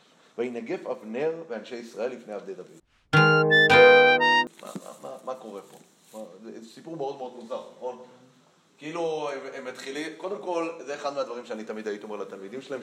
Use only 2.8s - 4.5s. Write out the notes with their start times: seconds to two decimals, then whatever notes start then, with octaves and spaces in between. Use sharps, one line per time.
3.13 D#3 G#3 F6
3.50 A6
3.70 B3 D#4 F4 G5
4.19 A#5